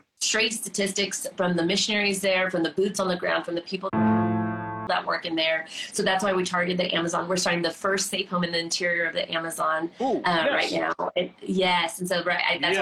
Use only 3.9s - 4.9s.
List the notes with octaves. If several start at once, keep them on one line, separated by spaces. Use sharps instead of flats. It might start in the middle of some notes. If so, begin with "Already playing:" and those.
A2 F3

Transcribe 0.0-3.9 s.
straight statistics from the missionaries there, from the boots on the ground, from the people